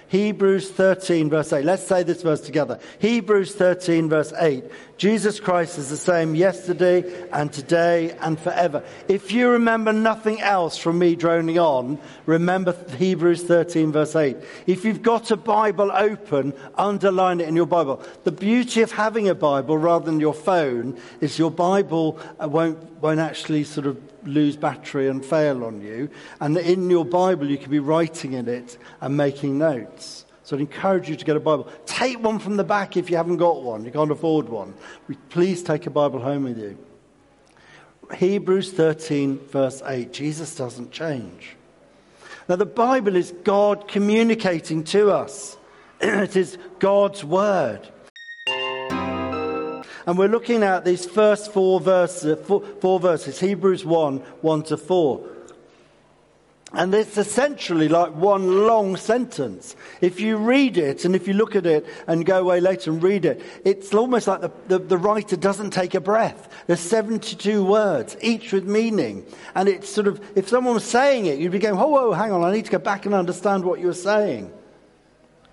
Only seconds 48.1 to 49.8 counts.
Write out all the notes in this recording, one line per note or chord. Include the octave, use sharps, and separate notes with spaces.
A#6
C3 A5 A#5 C6 F7
F#2 C4 E4 E5 D#6
D#3 E6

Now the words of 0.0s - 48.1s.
Hebrews 13 verse 8. Let's say this verse together. Hebrews 13 verse 8. Jesus Christ is the same yesterday and today and forever. If you remember nothing else from me droning on, remember Hebrews 13 verse 8. If you've got a Bible open, underline it in your Bible. The beauty of having a Bible rather than your phone is your Bible uh, won't, won't actually sort of lose battery and fail on you. And in your Bible, you can be writing in it and making notes. So I'd encourage you to get a Bible. Take one from the back if you haven't got one. You can't afford one. Please take a Bible home with you. Hebrews 13, verse 8. Jesus doesn't change. Now, the Bible is God communicating to us, it is God's Word.